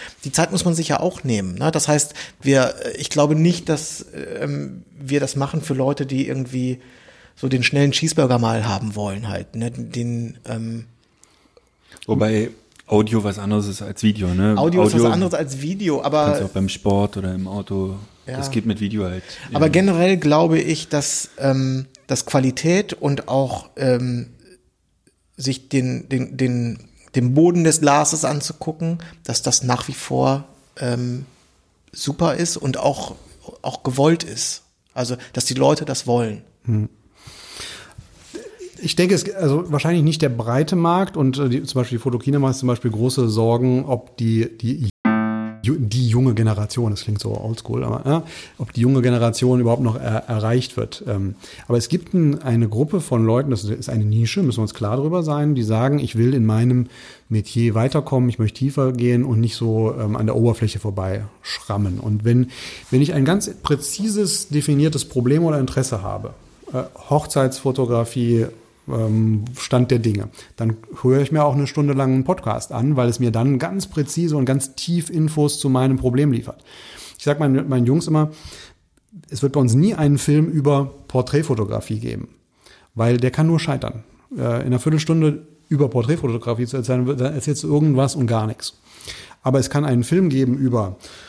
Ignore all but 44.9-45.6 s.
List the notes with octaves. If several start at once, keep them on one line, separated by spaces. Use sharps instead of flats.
A2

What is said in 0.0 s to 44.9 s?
Die Zeit muss man sich ja auch nehmen. Ne? Das heißt, wir, ich glaube nicht, dass ähm, wir das machen für Leute, die irgendwie so den schnellen Cheeseburger mal haben wollen halt. Ne? Den, ähm, Wobei Audio was anderes ist als Video, ne? Audio, Audio ist was anderes als Video, aber. Kannst auch beim Sport oder im Auto. Ja. Das geht mit Video halt. Aber generell glaube ich, dass, ähm, dass Qualität und auch ähm, sich den, den, den, den Boden des Glases anzugucken, dass das nach wie vor ähm, super ist und auch, auch gewollt ist. Also, dass die Leute das wollen. Hm ich denke, es also wahrscheinlich nicht der breite Markt und äh, die, zum Beispiel die Fotokina macht zum Beispiel große Sorgen, ob die, die,